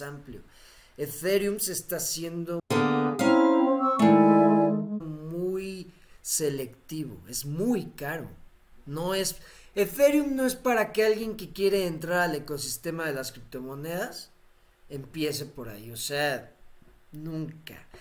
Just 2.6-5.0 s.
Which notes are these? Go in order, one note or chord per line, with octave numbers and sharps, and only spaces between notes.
D3 A#3 B3 G#4
C4 C#4 E4 F5 A#5
C#6 E6
D#3 G#3 A3 E4 D5 G#5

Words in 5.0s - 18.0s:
muy selectivo, es muy caro. No es Ethereum no es para que alguien que quiere entrar al ecosistema de las criptomonedas empiece por ahí, o sea, nunca.